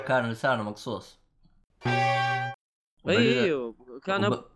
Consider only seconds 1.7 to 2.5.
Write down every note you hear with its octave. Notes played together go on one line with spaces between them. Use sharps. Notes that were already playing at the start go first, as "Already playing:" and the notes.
B2 G4 C#5 G5